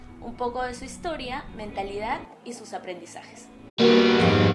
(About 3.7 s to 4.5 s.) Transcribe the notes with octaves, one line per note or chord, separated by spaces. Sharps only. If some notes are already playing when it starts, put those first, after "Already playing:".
G3 A#3 B3 F#4
F2 G#2 G#3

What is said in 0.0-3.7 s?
un poco de su historia, mentalidad y sus aprendizajes.